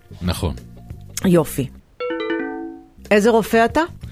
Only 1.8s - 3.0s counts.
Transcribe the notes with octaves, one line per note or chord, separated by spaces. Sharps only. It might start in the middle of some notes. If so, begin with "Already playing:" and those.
B4
E4
A4
E4
C#4